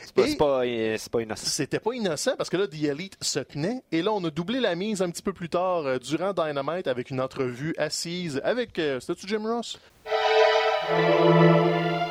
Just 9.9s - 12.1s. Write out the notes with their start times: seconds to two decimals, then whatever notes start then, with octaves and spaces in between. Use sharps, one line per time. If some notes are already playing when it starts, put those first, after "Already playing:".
10.04 A4 D#5 E5 F#5 G5 B5
10.81 E3 F4 A4 D5 E5 B5
11.53 F5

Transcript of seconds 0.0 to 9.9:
C'est pas, Et- c'est pas, euh, c'est pas innocent. c'était pas innocent parce que là, The Elite se tenait. Et là, on a doublé la mise un petit peu plus tard euh, durant Dynamite avec une entrevue assise avec. euh, C'était-tu Jim Ross?